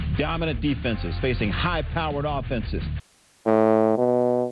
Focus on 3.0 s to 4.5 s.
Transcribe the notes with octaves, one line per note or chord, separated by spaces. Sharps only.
A2
B2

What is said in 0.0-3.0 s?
Dominant defenses facing high powered offenses.